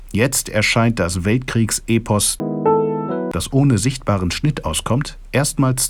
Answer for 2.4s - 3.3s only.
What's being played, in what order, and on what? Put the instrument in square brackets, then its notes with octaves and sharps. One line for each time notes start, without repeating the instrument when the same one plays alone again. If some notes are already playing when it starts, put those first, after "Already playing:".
Already playing: [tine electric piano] D#3 G#3 B3 E4
[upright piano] A4
[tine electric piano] F#3 B3 E4 B4